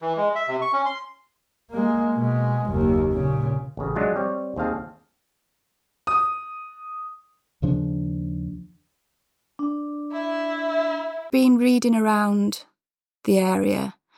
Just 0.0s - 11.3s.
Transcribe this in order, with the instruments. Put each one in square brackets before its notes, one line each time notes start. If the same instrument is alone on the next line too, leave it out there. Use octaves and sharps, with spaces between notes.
[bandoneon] E3
G#3
E5
C3
C#6
C#4
C6
[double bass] G#3 A#3
B2 G#3
F#1 D#2
A#2 C#3
[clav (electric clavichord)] A1 C#3
F#3 G#3 D4 F4
G3 C4 C#5
D#2 C4 G#4 F5 A5
[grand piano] D#6
[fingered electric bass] D#2 C#3 F3 D4
[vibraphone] D4
[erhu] E4